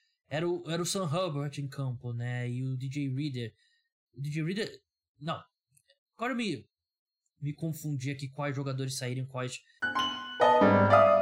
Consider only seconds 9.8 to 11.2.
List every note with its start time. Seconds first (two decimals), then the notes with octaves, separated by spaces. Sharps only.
9.82 F#6
9.95 C6 F#7
10.40 B4 D#5 A5
10.61 G#1 G3
10.90 D5 E5 F5 D#6